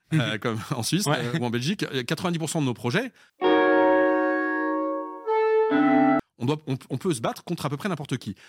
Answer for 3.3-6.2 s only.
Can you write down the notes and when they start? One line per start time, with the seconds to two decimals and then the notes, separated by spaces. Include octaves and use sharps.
3.42 D#4 F#4 A#4 C#5
5.27 A4
5.71 D3 C4 C#4 E5